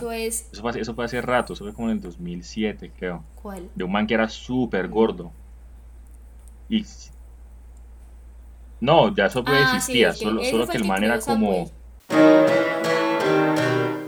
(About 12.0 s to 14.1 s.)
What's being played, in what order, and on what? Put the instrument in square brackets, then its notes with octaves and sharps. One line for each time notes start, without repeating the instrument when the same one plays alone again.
[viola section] D#3 [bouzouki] F#3 A#3 C#4 E4
[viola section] E3 [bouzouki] G#3 C#4 F4
[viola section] E3 [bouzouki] A3 C#4 E4
[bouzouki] D3 G3 C4 [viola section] D#3
[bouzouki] B2 G3 C4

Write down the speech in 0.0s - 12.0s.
Eso, es... eso, fue, eso fue hace rato, eso fue como en el 2007, creo. ¿Cuál? De un man que era súper gordo. Y no, ya eso puede ah, existía, solo, solo que el man era como,